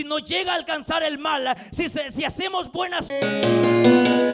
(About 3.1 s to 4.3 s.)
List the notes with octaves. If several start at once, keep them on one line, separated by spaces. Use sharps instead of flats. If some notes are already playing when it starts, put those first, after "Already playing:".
Already playing: C#4
G#3
A#2
F4
B3
G#3